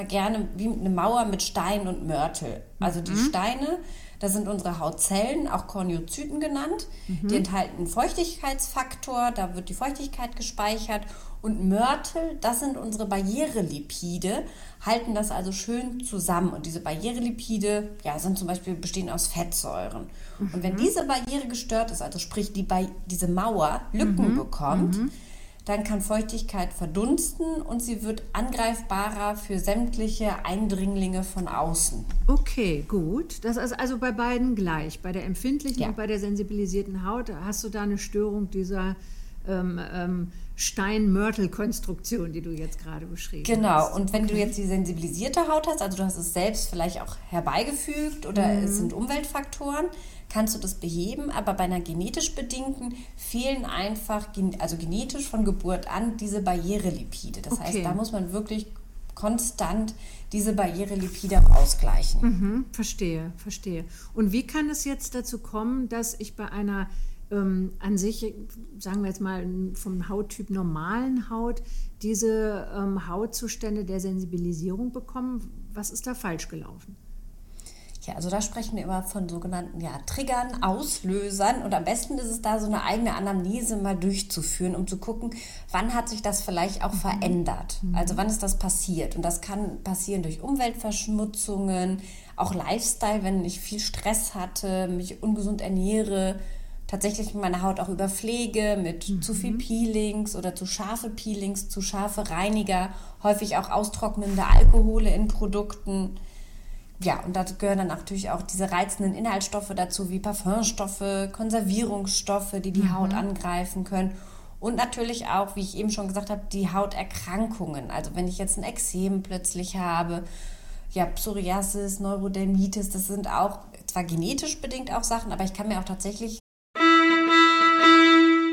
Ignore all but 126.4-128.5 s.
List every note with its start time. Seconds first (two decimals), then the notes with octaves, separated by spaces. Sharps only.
126.77 E4
127.29 E4
127.80 E4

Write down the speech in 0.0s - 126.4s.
gerne wie eine Mauer mit Stein und Mörtel. Also die mhm. Steine das sind unsere Hautzellen, auch Korneozyten genannt. Mhm. Die enthalten einen Feuchtigkeitsfaktor, da wird die Feuchtigkeit gespeichert. Und Mörtel, das sind unsere Barrierelipide, halten das also schön zusammen. Und diese Barrierelipide ja, sind zum Beispiel bestehen aus Fettsäuren. Mhm. Und wenn diese Barriere gestört ist, also sprich die, diese Mauer Lücken mhm. bekommt, mhm. Dann kann Feuchtigkeit verdunsten und sie wird angreifbarer für sämtliche Eindringlinge von außen. Okay, gut. Das ist also bei beiden gleich. Bei der empfindlichen ja. und bei der sensibilisierten Haut hast du da eine Störung dieser ähm, ähm, Stein-Mörtel-Konstruktion, die du jetzt gerade beschrieben genau. hast. Genau, und wenn okay. du jetzt die sensibilisierte Haut hast, also du hast es selbst vielleicht auch herbeigefügt oder mhm. es sind Umweltfaktoren, kannst du das beheben, aber bei einer genetisch bedingten fehlen einfach, also genetisch von Geburt an, diese Barrierelipide. Das okay. heißt, da muss man wirklich konstant diese Barrierelipide ausgleichen. Mhm, verstehe, verstehe. Und wie kann es jetzt dazu kommen, dass ich bei einer ähm, an sich, sagen wir jetzt mal vom Hauttyp normalen Haut, diese ähm, Hautzustände der Sensibilisierung bekommen? Was ist da falsch gelaufen? Ja, also da sprechen wir immer von sogenannten ja, Triggern, Auslösern und am besten ist es da so eine eigene Anamnese mal durchzuführen, um zu gucken, wann hat sich das vielleicht auch mhm. verändert. Mhm. Also wann ist das passiert? Und das kann passieren durch Umweltverschmutzungen, auch Lifestyle, wenn ich viel Stress hatte, mich ungesund ernähre, tatsächlich meine Haut auch überpflege mit mhm. zu viel Peelings oder zu scharfe Peelings, zu scharfe Reiniger, häufig auch austrocknende Alkohole in Produkten ja, und da gehören dann natürlich auch diese reizenden Inhaltsstoffe dazu, wie Parfumstoffe, Konservierungsstoffe, die die mhm. Haut angreifen können. Und natürlich auch, wie ich eben schon gesagt habe, die Hauterkrankungen. Also wenn ich jetzt ein Exem plötzlich habe, ja, Psoriasis, Neurodermitis, das sind auch zwar genetisch bedingt auch Sachen, aber ich kann mir auch tatsächlich